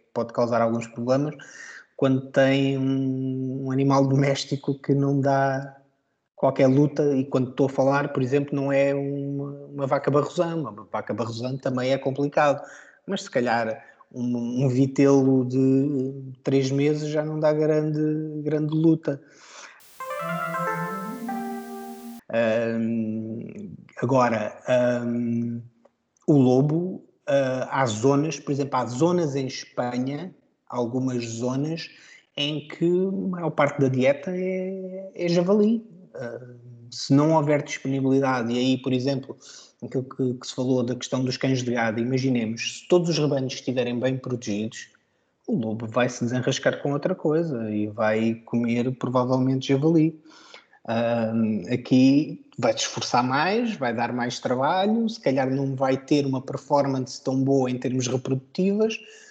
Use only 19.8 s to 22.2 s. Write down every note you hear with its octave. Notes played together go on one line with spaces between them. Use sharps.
C5
D5
E3 E5
F3 F5
E3 E5
C5
E3 A4
F3
G3
A3
C4
A#3
G4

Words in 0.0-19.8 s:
pode causar alguns problemas, quando tem um, um animal doméstico que não dá qualquer luta, e quando estou a falar, por exemplo, não é uma, uma vaca barrosã, uma vaca barrosã também é complicado, mas se calhar um, um vitelo de três meses já não dá grande, grande luta.